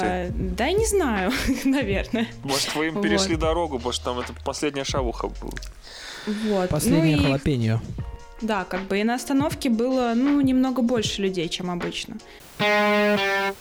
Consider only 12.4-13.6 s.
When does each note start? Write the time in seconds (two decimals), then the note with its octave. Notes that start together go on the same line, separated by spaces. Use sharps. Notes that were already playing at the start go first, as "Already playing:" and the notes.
12.61 G#3
13.17 G3